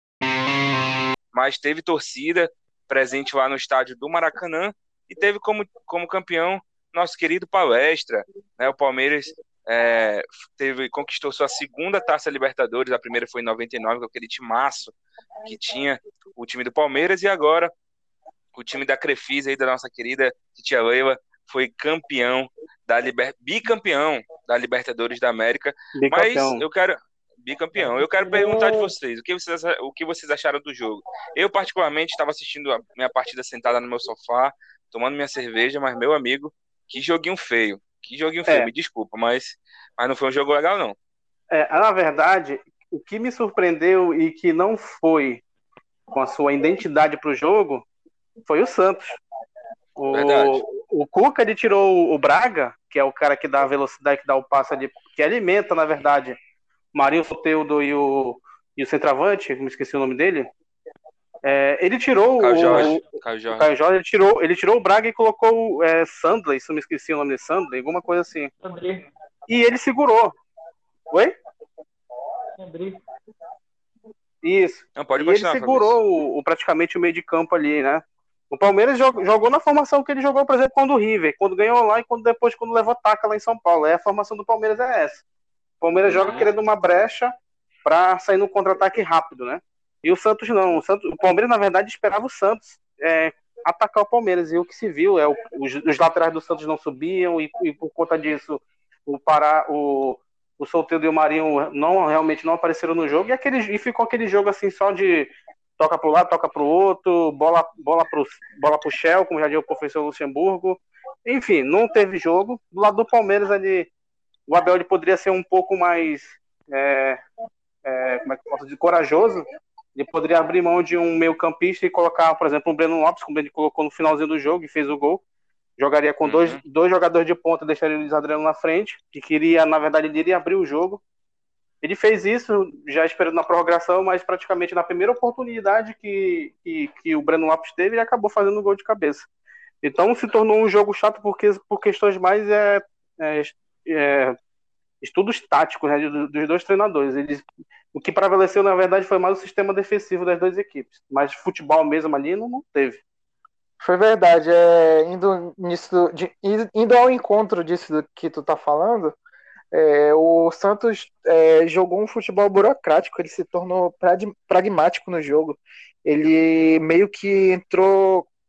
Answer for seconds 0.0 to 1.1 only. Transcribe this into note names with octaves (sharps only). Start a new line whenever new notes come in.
C3
C#3
C3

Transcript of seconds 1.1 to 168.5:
Mas teve torcida presente lá no estádio do Maracanã e teve como, como campeão nosso querido Palestra, né? O Palmeiras é, teve, conquistou sua segunda taça Libertadores, a primeira foi em 99, com aquele timaço que tinha o time do Palmeiras, e agora o time da Crefisa aí, da nossa querida Titia Leila, foi campeão da Liber... bicampeão da Libertadores da América. Mas Bicampeão. eu quero Bicampeão. Eu quero perguntar de vocês, o que vocês, o que vocês acharam do jogo? Eu, particularmente, estava assistindo a minha partida sentada no meu sofá, tomando minha cerveja, mas, meu amigo, que joguinho feio. Que joguinho feio, É. me desculpa, mas, mas não foi um jogo legal, não. É, na verdade, o que me surpreendeu e que não foi com a sua identidade para o jogo foi o Santos. O, Verdade. O Cuca ele tirou o Braga, que é o cara que dá a velocidade, que dá o passe ali, que alimenta, na verdade, o Marinho Soteudo e o, e o centroavante, me esqueci o nome dele. É, ele tirou Caio o, Jorge. Caio o Jorge. Caio Jorge, ele tirou, ele tirou o Braga e colocou é, Sandler, isso eu me esqueci o nome de Sandler, alguma coisa assim. André, E ele segurou. Oi? André. Isso. Não, pode e ele segurou o, o- praticamente o meio de campo ali, né? O Palmeiras jog- jogou na formação que ele jogou, por exemplo, quando o River, quando ganhou lá e quando depois quando levou taca lá em São Paulo. É a formação do Palmeiras é essa. O Palmeiras joga Uhum. querendo uma brecha para sair no contra-ataque rápido, né? E o Santos não. O, Santos, o Palmeiras, na verdade, esperava o Santos é, atacar o Palmeiras. E o que se viu é o- os, os laterais do Santos não subiam e, e por conta disso o Pará, o, o Solteiro e o Marinho não realmente não apareceram no jogo e, aquele, e ficou aquele jogo assim só de toca para o lado, toca para o outro, bola bola pro, bola pro Shell, como já disse o professor Luxemburgo. Enfim, não teve jogo. Do lado do Palmeiras ali, o Abel ele poderia ser um pouco mais é, é, como é que eu posso dizer, corajoso. Ele poderia abrir mão de um meio campista e colocar, por exemplo, o Breno Lopes, como ele colocou no finalzinho do jogo e fez o gol. Jogaria com Uhum. dois, dois jogadores de ponta, deixaria o Luiz Adriano na frente, que queria, na verdade, ele iria abrir o jogo. Ele fez isso já esperando na prorrogação, mas praticamente na primeira oportunidade que, que, que o Breno Lopes teve, ele acabou fazendo o gol de cabeça. Então se tornou um jogo chato porque, por questões mais é, é, é, estudos táticos né, do- dos dois treinadores. Eles, o que prevaleceu, na verdade, foi mais o sistema defensivo das duas equipes. Mas futebol mesmo ali não, não teve. Foi verdade. É, indo, nisso, de- indo ao encontro disso que tu tá falando, é, o Santos é, jogou um futebol burocrático, ele se tornou prag- pragmático no jogo. Ele meio que entrou